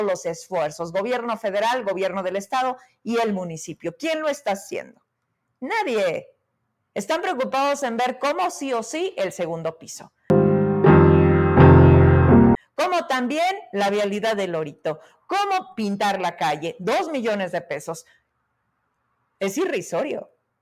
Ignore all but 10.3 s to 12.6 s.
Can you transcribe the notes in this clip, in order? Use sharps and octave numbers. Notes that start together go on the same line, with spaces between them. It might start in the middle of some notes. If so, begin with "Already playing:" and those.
Already playing: G#2 D#3 G3 C4 F4
F2 D#3 G3
F1 F2 C3 D#3
C2 A#2 G3 A#3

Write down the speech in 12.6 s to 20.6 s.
cómo también la vialidad del Lorito, cómo pintar la calle, dos millones de pesos. Es irrisorio,